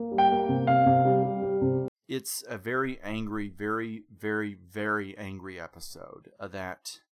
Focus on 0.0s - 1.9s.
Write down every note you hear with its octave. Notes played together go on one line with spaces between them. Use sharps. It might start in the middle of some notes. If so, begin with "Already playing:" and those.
Already playing: A#3
G3
G5
A#3
C3
C3 F5
C3
G3
G3
G3
C3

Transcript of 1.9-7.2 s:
It's a very angry, very, very, very angry episode uh, that